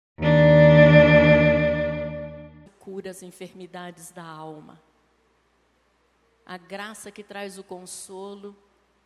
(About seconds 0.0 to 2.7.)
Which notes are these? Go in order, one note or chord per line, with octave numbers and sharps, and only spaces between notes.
D#2 D4